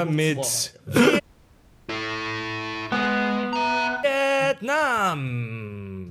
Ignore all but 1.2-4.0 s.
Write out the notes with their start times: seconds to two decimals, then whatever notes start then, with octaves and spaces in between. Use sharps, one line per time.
1.89 E4 A4
2.92 G#3 B3
3.53 E5 A#5